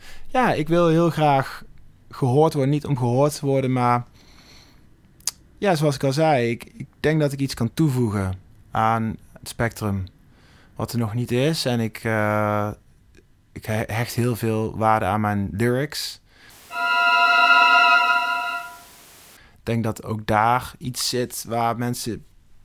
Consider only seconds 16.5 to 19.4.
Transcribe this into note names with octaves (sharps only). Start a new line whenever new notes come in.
F5 B5 E6 F6